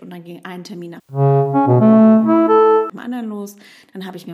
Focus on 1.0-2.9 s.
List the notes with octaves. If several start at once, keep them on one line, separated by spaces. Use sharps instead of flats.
C#3
C#4
B2
A3
E4
A4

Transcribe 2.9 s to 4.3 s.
dem anderen los. Dann habe ich mir